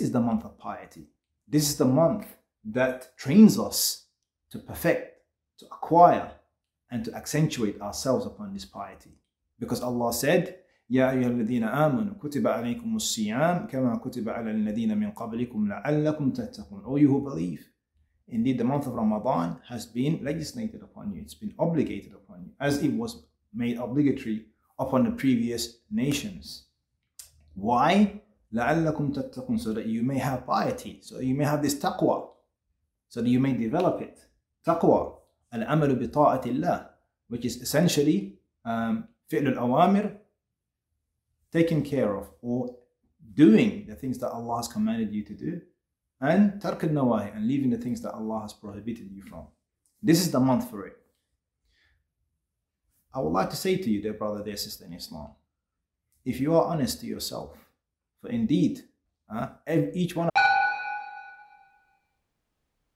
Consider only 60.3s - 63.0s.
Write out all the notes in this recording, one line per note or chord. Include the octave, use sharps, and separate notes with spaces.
G5 G#5 F#6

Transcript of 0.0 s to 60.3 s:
is the month of piety. This is the month that trains us to perfect, to acquire, and to accentuate ourselves upon this piety. Because Allah said, يا أيها الذين آمنوا كتب عليكم الصيام كما كتب على الذين من قبلكم لعلكم تتقون O you who believe Indeed the month of Ramadan has been legislated upon you It's been obligated upon you as it was made obligatory upon the previous nations Why? لعلكم تتقون So that you may have piety So you may have this taqwa So that you may develop it Taqwa العمل بطاعة الله Which is essentially um, فعل الأوامر taken care of or doing the things that Allah has commanded you to do and tark al-nawahi and leaving the things that Allah has prohibited you from. This is the month for it. I would like to say to you, dear brother, dear sister in Islam, if you are honest to yourself, for indeed, uh, each one